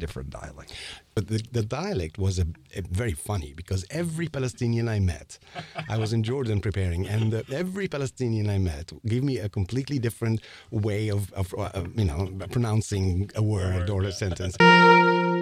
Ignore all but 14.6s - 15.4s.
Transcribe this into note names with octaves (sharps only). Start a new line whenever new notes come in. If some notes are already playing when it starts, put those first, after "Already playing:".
Already playing: F3 A#4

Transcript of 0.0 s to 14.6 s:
different dialect? But the, the dialect was a, a very funny because every Palestinian I met, I was in Jordan preparing, and uh, every Palestinian I met gave me a completely different way of, of uh, you know pronouncing a word or a sentence.